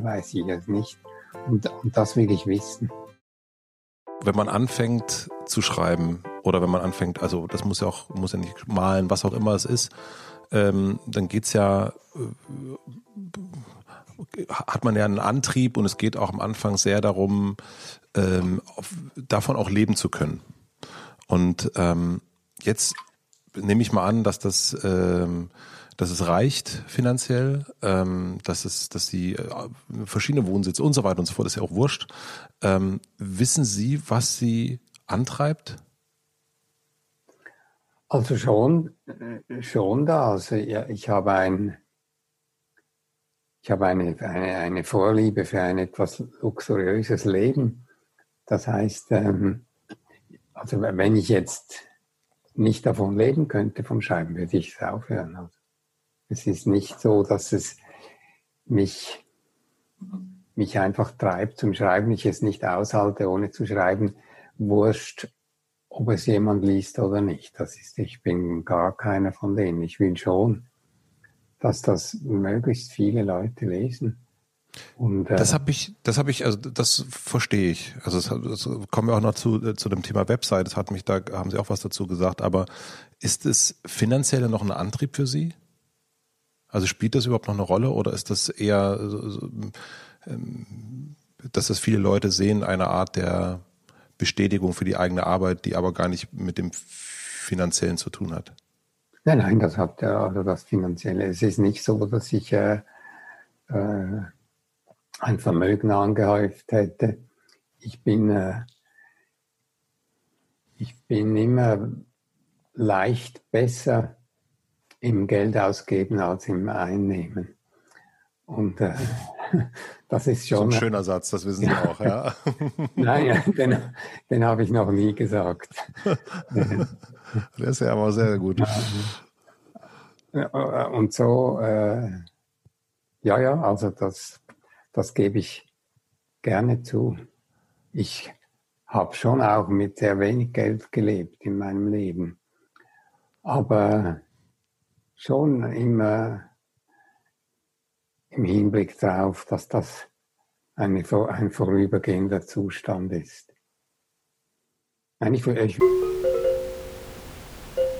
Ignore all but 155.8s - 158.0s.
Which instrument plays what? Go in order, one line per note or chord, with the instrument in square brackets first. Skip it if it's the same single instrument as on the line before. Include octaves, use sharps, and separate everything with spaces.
[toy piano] F#4
A4
C5
A#4
C5
C5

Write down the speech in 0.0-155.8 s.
weiß ich es nicht. Und, und das will ich wissen. Wenn man anfängt zu schreiben oder wenn man anfängt, also das muss ja auch, muss ja nicht malen, was auch immer es ist, ähm, dann geht's ja, äh, hat man ja einen Antrieb und es geht auch am Anfang sehr darum, ähm, auf, davon auch leben zu können. Und ähm, jetzt nehme ich mal an, dass das, ähm, dass es reicht finanziell, ähm, dass es, dass sie äh, verschiedene Wohnsitze und so weiter und so fort, ist ja auch wurscht. Ähm, wissen Sie, was Sie antreibt? Also schon, schon da. Also ich habe ein, ich habe eine, eine, eine Vorliebe für ein etwas luxuriöses Leben. Das heißt, ähm, also wenn ich jetzt nicht davon leben könnte vom Schreiben, würde ich es aufhören. Also es ist nicht so, dass es mich, mich einfach treibt zum Schreiben, ich es nicht aushalte, ohne zu schreiben. Wurscht, ob es jemand liest oder nicht. Das ist, ich bin gar keiner von denen. Ich will schon, dass das möglichst viele Leute lesen. Und, äh, das habe ich, das habe ich, also das verstehe ich. Also das, das kommen wir auch noch zu äh, zu dem Thema Website. Das hat mich da haben Sie auch was dazu gesagt. Aber ist es finanziell noch ein Antrieb für Sie? Also spielt das überhaupt noch eine Rolle oder ist das eher, ähm, dass das viele Leute sehen, eine Art der Bestätigung für die eigene Arbeit, die aber gar nicht mit dem Finanziellen zu tun hat? Nein, nein, das hat ja also das Finanzielle. Es ist nicht so, dass ich äh, äh, ein Vermögen angehäuft hätte. Ich bin, äh, ich bin immer leicht besser im Geld ausgeben als im Einnehmen. Und äh, das ist schon. So ein schöner Satz, das wissen Sie auch, ja. Nein, den, den habe ich noch nie gesagt. Der ist ja aber sehr gut. Und so, äh, ja, ja, also das, das gebe ich gerne zu. Ich habe schon auch mit sehr wenig Geld gelebt in meinem Leben. Aber schon immer im Hinblick darauf, dass das eine, ein vorübergehender Zustand ist. Ich,